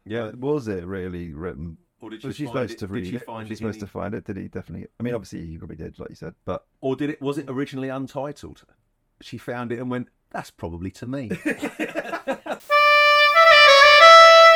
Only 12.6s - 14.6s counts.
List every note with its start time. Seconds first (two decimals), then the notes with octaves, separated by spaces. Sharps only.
12.71 D5
13.35 E5
13.45 E5
13.52 D5
13.67 C#5
13.84 D5
14.01 E5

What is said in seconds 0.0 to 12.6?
Yeah. Like, was it really written? Or did Was she find supposed it- to did read she it? find Was she it supposed in- to find it? Did he definitely? I mean, obviously he probably did, like you said. But Or did it? Was it originally untitled? She found it and went, "That's probably to me."